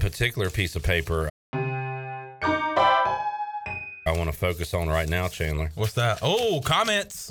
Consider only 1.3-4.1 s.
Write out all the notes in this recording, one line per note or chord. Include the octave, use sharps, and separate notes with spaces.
C3
D#4 A#5 D6 G6 C#7
C5 D5 E5 G5 B5
G#5
D#7